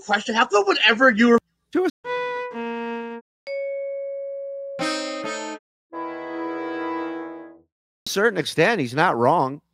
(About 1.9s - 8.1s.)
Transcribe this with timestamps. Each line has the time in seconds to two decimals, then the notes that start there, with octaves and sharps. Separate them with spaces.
2.06 B4
2.52 A#3
3.47 C#5
4.79 C4 D#4
5.24 A3 D#4
5.93 E2 D#3 E4